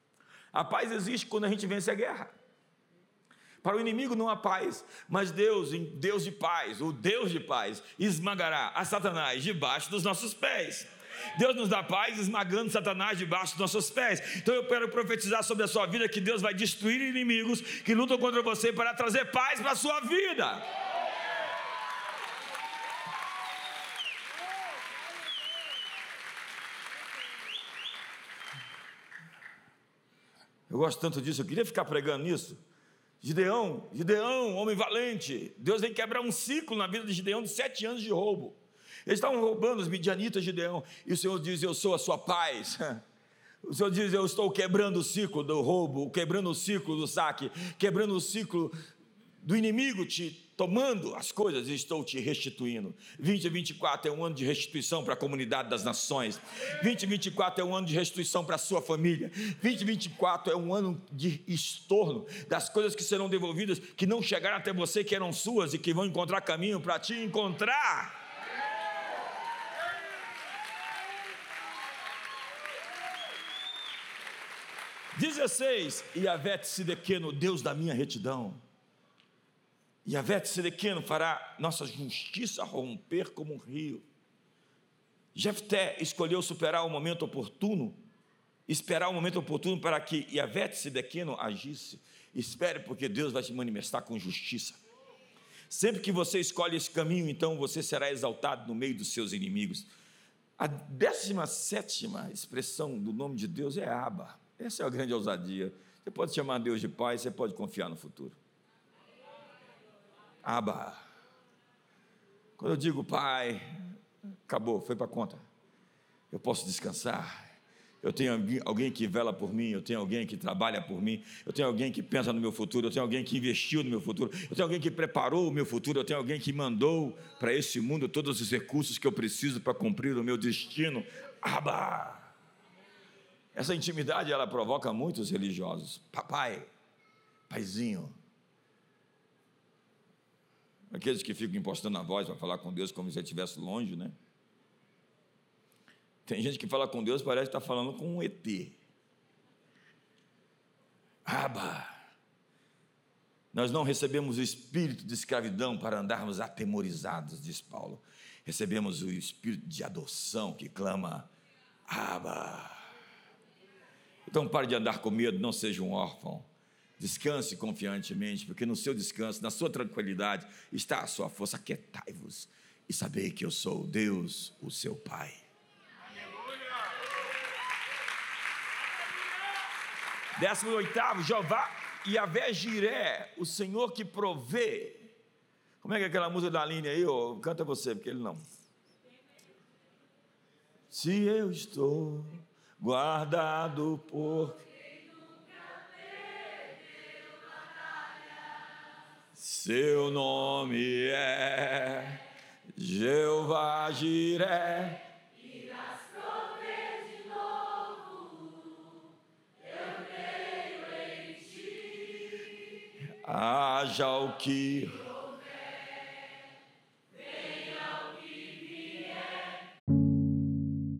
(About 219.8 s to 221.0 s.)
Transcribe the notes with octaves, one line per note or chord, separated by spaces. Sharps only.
F#2 D3 A3 C#4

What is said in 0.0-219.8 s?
A paz existe quando a gente vence a guerra. Para o inimigo não há paz, mas Deus, Deus de paz, o Deus de paz, esmagará a Satanás debaixo dos nossos pés. Deus nos dá paz esmagando Satanás debaixo dos nossos pés. Então eu quero profetizar sobre a sua vida que Deus vai destruir inimigos que lutam contra você para trazer paz para a sua vida. Eu gosto tanto disso, eu queria ficar pregando nisso. Gideão, Gideão, homem valente. Deus vem quebrar um ciclo na vida de Gideão de sete anos de roubo. Eles estavam roubando os midianitas de Gideão, e o Senhor diz: Eu sou a sua paz. O Senhor diz: Eu estou quebrando o ciclo do roubo, quebrando o ciclo do saque, quebrando o ciclo do inimigo te tomando as coisas e estou te restituindo. 2024 é um ano de restituição para a comunidade das nações. 2024 é um ano de restituição para a sua família. 2024 é um ano de estorno das coisas que serão devolvidas, que não chegaram até você, que eram suas e que vão encontrar caminho para te encontrar. 16, Yahvé Sidequeno, Deus da minha retidão. Yahvé Sidequeno fará nossa justiça romper como um rio. Jefté escolheu superar o momento oportuno, esperar o momento oportuno para que Yahvé Sidequeno agisse. Espere, porque Deus vai se manifestar com justiça. Sempre que você escolhe esse caminho, então você será exaltado no meio dos seus inimigos. A décima sétima expressão do nome de Deus é Aba. Essa é a grande ousadia. Você pode chamar Deus de Pai, você pode confiar no futuro. Aba. Quando eu digo Pai, acabou, foi para conta. Eu posso descansar. Eu tenho alguém que vela por mim, eu tenho alguém que trabalha por mim, eu tenho alguém que pensa no meu futuro, eu tenho alguém que investiu no meu futuro, eu tenho alguém que preparou o meu futuro, eu tenho alguém que mandou para esse mundo todos os recursos que eu preciso para cumprir o meu destino. Aba! Essa intimidade ela provoca muitos religiosos. Papai, paizinho. Aqueles que ficam impostando a voz para falar com Deus como se ele estivesse longe, né? Tem gente que fala com Deus, parece que está falando com um ET. Aba! Nós não recebemos o espírito de escravidão para andarmos atemorizados, diz Paulo. Recebemos o espírito de adoção que clama, Aba! Então pare de andar com medo, não seja um órfão. Descanse confiantemente, porque no seu descanso, na sua tranquilidade, está a sua força. Aquietai-vos e sabei que eu sou Deus, o seu Pai. Décimo oitavo, Jeová e a Jiré, o Senhor que provê. Como é que é aquela música da linha aí? Oh, canta você, porque ele não. Se eu estou guardado por. Seu nome é Jeová Jiré. haja o que